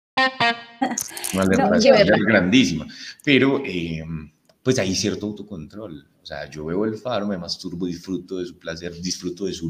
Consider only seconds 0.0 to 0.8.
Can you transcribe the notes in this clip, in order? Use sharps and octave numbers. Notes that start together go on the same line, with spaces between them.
C4
A#3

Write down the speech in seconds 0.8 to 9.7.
una no, es grandísima. Pero... Eh, pues hay cierto autocontrol. O sea, yo veo el faro, me masturbo, disfruto de su placer, disfruto de su